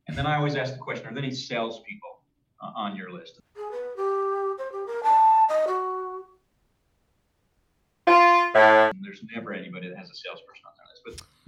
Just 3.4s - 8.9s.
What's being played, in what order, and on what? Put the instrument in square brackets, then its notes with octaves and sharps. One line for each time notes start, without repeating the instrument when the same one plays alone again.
[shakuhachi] G#4
B4
G4
C5
G4
A#4
A5
D#5
F#4
[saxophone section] F4
A2